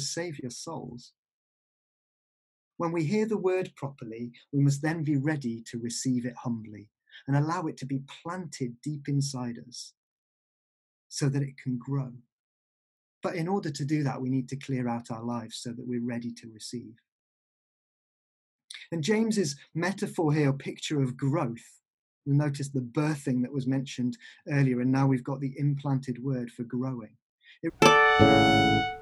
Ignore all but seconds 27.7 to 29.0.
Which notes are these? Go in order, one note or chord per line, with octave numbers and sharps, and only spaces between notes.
A4 D5 F#5
G#1 A2 C#3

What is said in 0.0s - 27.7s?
save your souls. When we hear the word properly, we must then be ready to receive it humbly and allow it to be planted deep inside us so that it can grow. But in order to do that, we need to clear out our lives so that we're ready to receive. And James's metaphor here, picture of growth, you'll notice the birthing that was mentioned earlier, and now we've got the implanted word for growing. It